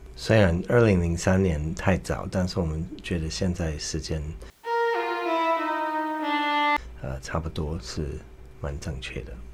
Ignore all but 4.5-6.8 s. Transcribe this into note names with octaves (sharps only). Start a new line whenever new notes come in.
A#4
F4
E4
D#4
D4